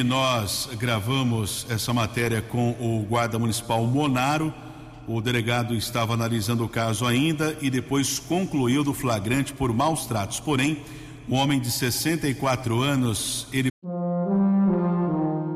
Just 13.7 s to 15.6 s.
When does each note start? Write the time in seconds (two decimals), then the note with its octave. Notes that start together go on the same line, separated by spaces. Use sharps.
13.84 F3
14.25 G3
14.66 F3
15.07 D#3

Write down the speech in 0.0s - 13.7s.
nós gravamos essa matéria com o guarda municipal Monaro, o delegado estava analisando o caso ainda e depois concluiu do flagrante por maus tratos. Porém, um homem de 64 anos, ele